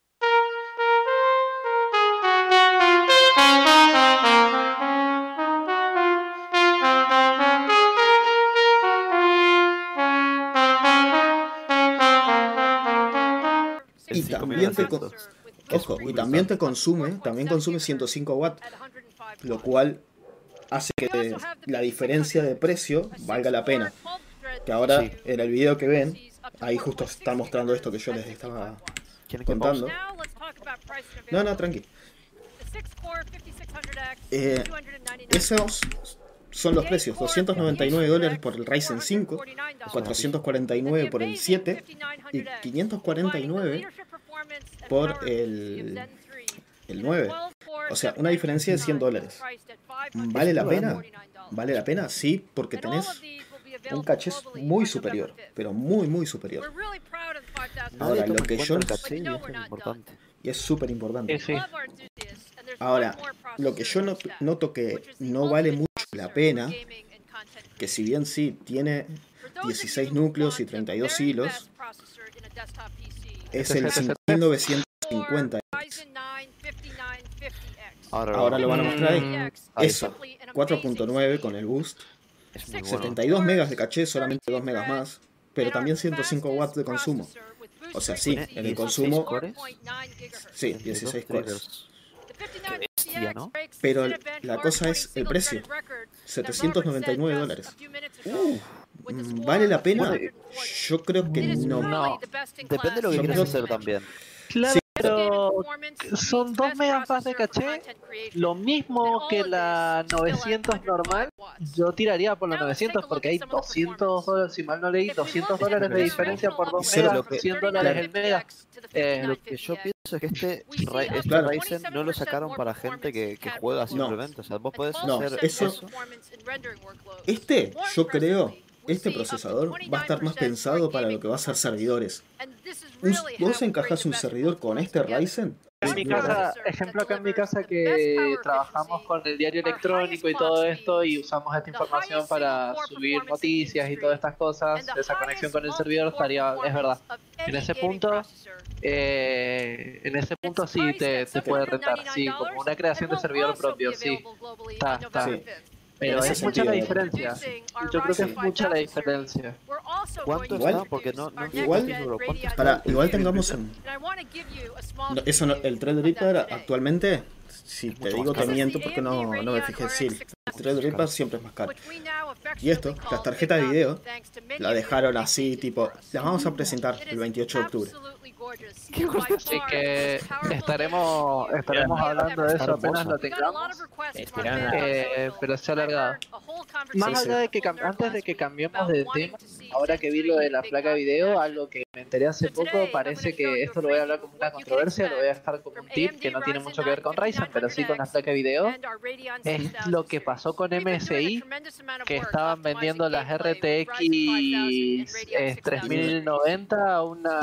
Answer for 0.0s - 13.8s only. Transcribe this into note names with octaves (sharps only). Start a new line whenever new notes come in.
A#4
A#4
C5
A#4
G#4
F#4
F#4
F4
C5
C#4
D#4
C4
A#3
C4
C#4
D#4
F#4
F4
F4
C4
C4
C#4
G#4
A#4
A#4
A#4
F#4
F4
C#4
C4
C#4
D#4
C#4
C4
A#3
C4
A#3
C#4
D#4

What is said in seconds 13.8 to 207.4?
Y también te, ojo, y también te consume, también consume 105 watts, lo cual hace que la diferencia de precio valga la pena. Que ahora Sí. en el video que ven, ahí justo está mostrando esto que yo les estaba ¿Quieren que contando. No, no, tranqui. Eh, esos son los precios, 299 dólares por el Ryzen 5, 449 por el 7 y 549 por el, el 9. O sea, una diferencia de 100 dólares. ¿Vale la pena? ¿Vale la pena? Sí, porque tenés un caché muy superior, pero muy, muy superior. Ahora, lo que yo- y es lo importante. Y es súper importante. Ahora, lo que yo not- noto que no vale mucho la pena, que si bien sí tiene 16 núcleos y 32 hilos, es el 5950. Ahora, Ahora lo van a mostrar ahí. Ahí Eso, 4.9 con el boost, Es muy bueno. 72 megas de caché, solamente 2 megas más, pero también 105 watts de consumo. O sea, sí, en el consumo, sí, 16 cores. bestia, ¿no? Pero la cosa es el precio, 799 dólares. Mm, ¿Vale la pena? Yo creo que no. No. Depende de lo que Yo quieras creo- hacer también. Claro, pero son 2 megas más de caché, lo mismo que la 900 normal. Yo tiraría por la 900 porque hay 200 dólares, si mal no leí, 200 dólares de diferencia por 2 Cero, megas, lo que- 100 dólares el mega. Eh, Lo que yo pienso es que este, este Claro. Ryzen no lo sacaron para gente que, que juega simplemente. O sea, vos podés No, hacer eso- eso. Este, yo creo, este procesador va a estar más pensado para lo que va a ser servidores. Vos encajás un servidor con este Ryzen, En mi casa, ejemplo acá en mi casa que trabajamos con el diario electrónico y todo esto y usamos esta información para subir noticias y todas estas cosas, esa conexión con el servidor estaría, es verdad. En ese punto, Eh, en ese punto sí te, te puede rentar, sí, como una creación de servidor propio, sí. Está, está. Sí. Pero es mucha la diferencia. Yo creo que es mucha la diferencia. ¿Cuánto Igual- está? Porque no, no igual-. Para, igual tengamos en. no, eso no, el Threadripper actualmente, si te digo te miento porque no, no me fijé en sí. El Threadripper siempre es más caro. Y esto, las tarjetas de video, La dejaron así, tipo, las vamos a presentar el 28 de octubre. Así que estaremos, estaremos hablando de eso apenas lo tengamos. Estiraron Eh, pero se ha alargado. Más Sí, sí. allá de que antes de que cambiemos de tema, ahora que vi lo de la placa de video, algo que me enteré hace poco, parece que esto lo voy a hablar como una controversia, lo voy a dejar como un tip que no tiene mucho que ver con Ryzen, pero sí con la placa de video. Es lo que pasó con MSI, que estaban vendiendo las RTX eh, 3090 a una...